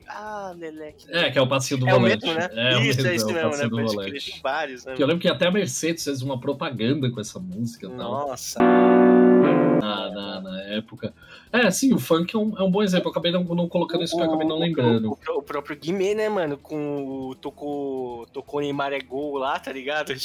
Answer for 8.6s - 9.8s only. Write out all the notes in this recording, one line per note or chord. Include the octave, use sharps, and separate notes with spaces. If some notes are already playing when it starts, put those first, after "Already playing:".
Already playing: B1 B2 B3 D4 F4
E2 D3 F3